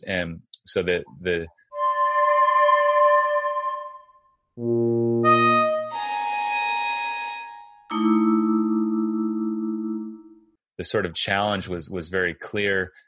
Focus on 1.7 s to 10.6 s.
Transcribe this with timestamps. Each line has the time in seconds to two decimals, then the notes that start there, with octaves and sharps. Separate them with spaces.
1.72 D5 C6
4.59 A#2
5.24 D#5
5.93 G#5 A#5
7.90 A3 D#4 E4 A#5 D6 E6